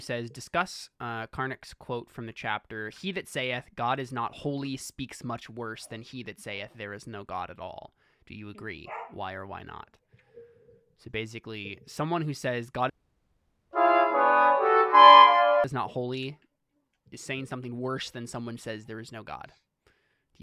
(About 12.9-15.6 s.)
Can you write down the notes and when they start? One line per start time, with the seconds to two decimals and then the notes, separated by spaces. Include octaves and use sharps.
13.74 E4 F4 G#4 C#5 F5
14.12 B3 D4 B4 C#5 G#5 D#6
14.59 F#4 G4 A4
14.93 D4 D5 G#5 B5 C6
15.27 D5 F5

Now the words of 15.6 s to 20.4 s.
is not holy is saying something worse than someone says there is no God. Do